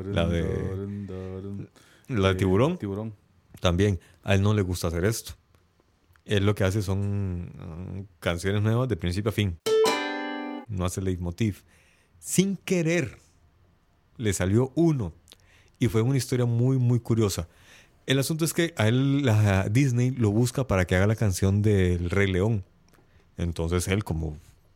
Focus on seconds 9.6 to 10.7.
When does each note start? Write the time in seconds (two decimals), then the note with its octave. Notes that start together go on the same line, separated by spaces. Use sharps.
9.66 A4
9.85 B3 C4 D4 G4 G#4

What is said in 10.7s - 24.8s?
No hace leitmotiv. Sin querer. Le salió uno. Y fue una historia muy, muy curiosa. El asunto es que a él, la Disney lo busca para que haga la canción del Rey León. Entonces él, como